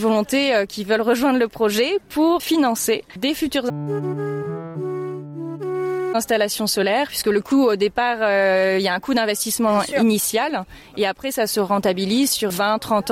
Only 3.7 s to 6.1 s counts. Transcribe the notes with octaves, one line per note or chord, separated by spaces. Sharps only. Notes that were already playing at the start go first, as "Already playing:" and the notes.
Already playing: D3
G#4
F#4
G#4
E3
D3 F#4
E4
G#4
F#4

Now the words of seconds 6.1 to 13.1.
installations solaires, puisque le coût au départ, euh, il y a un coût d'investissement initial, et après ça se rentabilise sur 20-30